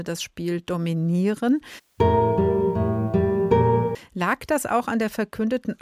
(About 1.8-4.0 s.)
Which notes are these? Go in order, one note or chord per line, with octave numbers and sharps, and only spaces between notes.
A2 A#4
G3
A2
G3
A#2 A#4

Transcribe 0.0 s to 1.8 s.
das Spiel dominieren.